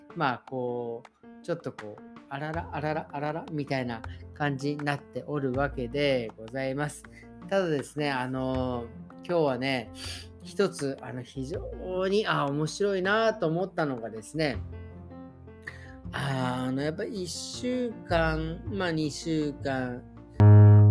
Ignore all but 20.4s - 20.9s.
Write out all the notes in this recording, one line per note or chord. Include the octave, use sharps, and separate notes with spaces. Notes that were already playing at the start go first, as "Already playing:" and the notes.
Already playing: G#2